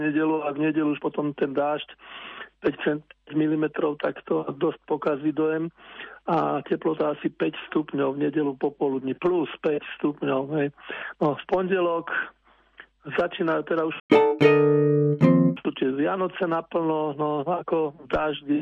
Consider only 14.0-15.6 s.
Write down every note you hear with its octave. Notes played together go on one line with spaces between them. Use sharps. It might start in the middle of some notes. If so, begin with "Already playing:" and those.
D#4 A4 D5 F#5 A5
D3 A4 A#4 D#5
D#2 F3 C4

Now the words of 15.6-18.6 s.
tu tie Vianoce naplno, no ako v dáždi